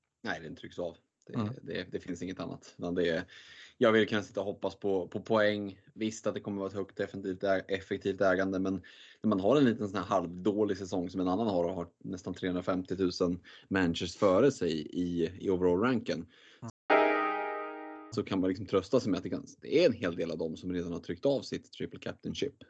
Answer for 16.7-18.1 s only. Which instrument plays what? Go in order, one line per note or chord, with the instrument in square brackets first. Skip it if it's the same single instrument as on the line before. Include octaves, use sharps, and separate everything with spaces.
[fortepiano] D#4 G4 G#4 A#4 D#5 E5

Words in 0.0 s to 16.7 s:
Nej, den trycks av. Det, mm. det, det, finns inget annat. Det, jag vill kanske sitta och hoppas på, på poäng. Visst att det kommer att vara ett högt effektivt, effektivt ägande men när man har en liten sån här halvdålig säsong som en annan har och har nästan 350 000 managers före sig i, i overall-ranken mm.